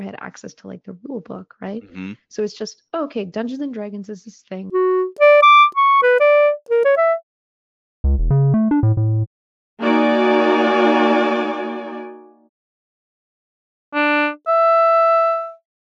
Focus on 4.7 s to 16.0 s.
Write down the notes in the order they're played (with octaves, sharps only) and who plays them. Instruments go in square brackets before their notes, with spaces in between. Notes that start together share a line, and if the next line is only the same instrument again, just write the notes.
[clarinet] F#4
D5
D6
C#6
B4
D5
A#4
C#5
E5
[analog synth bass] C#2
E1
C#3
A3
D4
A2
A2
[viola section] A#3 D#4 F#4 D5 G#5
[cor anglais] D4
E5